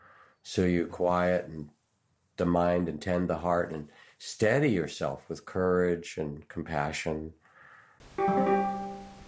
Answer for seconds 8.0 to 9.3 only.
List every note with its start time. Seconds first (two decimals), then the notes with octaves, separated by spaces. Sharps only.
8.18 G4
8.28 G3
8.37 C4
8.47 G4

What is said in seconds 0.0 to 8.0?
So you quiet and the mind and tend the heart and steady yourself with courage and compassion.